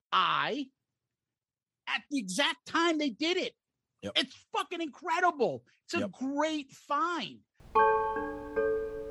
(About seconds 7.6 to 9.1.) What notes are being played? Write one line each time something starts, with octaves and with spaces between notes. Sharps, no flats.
A4 C#5 A5 C#6
D4
A4 C#5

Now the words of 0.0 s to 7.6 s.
I at the exact time they did it. It's fucking incredible. It's a Yep. great find.